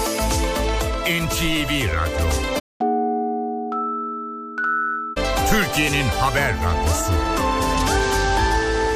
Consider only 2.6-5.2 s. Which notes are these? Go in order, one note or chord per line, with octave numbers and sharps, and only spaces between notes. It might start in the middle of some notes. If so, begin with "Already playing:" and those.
A#3 D#4 G#4 F#5
E6
F#6
E6